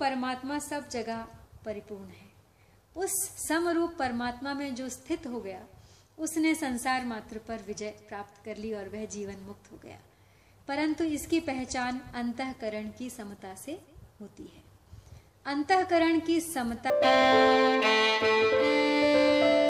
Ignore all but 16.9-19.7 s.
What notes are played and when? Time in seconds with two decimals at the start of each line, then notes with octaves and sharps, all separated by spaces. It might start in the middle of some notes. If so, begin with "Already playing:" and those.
Already playing: C5 D5
17.02 C4 E5
17.13 D5
17.22 C5
17.32 A4
17.82 A3
18.22 A3 A4
18.42 A4
18.52 C5
18.61 D4
19.02 D5
19.14 C5
19.28 D5
19.41 E5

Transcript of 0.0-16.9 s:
परमात्मा सब जगह परिपूर्ण है। उस समरूप परमात्मा में जो स्थित हो गया, उसने संसार मात्र पर विजय प्राप्त कर ली और वह जीवन मुक्त हो गया। परंतु इसकी पहचान अंतकरण की समता से होती है। अंतकरण की समता